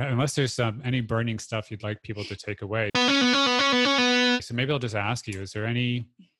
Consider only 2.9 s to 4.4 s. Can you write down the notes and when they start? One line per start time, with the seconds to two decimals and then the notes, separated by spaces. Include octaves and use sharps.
2.95 B3
3.08 C#4
3.21 B3
3.33 C#4
3.46 B3
3.59 C#4
3.72 B3
3.85 C#4
3.98 B3